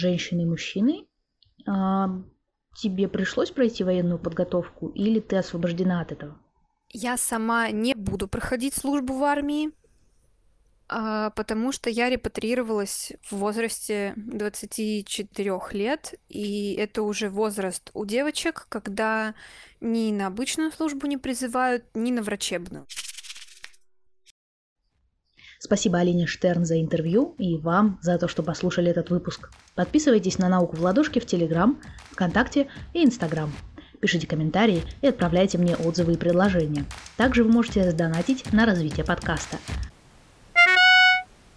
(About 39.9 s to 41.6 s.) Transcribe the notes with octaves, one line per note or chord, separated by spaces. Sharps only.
F5
F#4
F#5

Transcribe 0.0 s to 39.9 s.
женщины и мужчины. А, тебе пришлось пройти военную подготовку или ты освобождена от этого? Я сама не буду проходить службу в армии, потому что я репатриировалась в возрасте 24 лет, и это уже возраст у девочек, когда ни на обычную службу не призывают, ни на врачебную. Спасибо Алине Штерн за интервью и вам за то, что послушали этот выпуск. Подписывайтесь на «Науку в ладошке» в Телеграм, ВКонтакте и Инстаграм. Пишите комментарии и отправляйте мне отзывы и предложения. Также вы можете сдонатить на развитие подкаста.